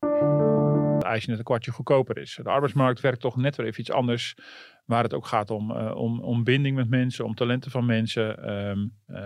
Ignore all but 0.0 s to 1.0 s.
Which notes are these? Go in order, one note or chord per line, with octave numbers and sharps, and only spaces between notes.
D4
D3
A3
D3
D4